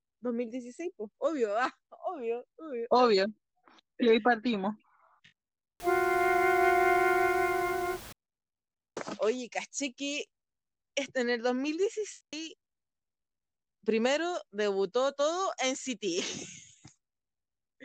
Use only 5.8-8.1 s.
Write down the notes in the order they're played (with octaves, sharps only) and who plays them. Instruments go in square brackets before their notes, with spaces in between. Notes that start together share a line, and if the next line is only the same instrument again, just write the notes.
[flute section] F4 F#4 F5